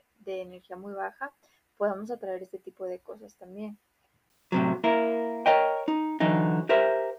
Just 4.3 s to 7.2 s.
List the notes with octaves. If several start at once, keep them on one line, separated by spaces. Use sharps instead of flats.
A2 C3 F#3
A#3 E4 A#4
A#4 C#5 D#5 G5
D#4
D3 E3 F#3 D#4
G4 A#4 C5 E5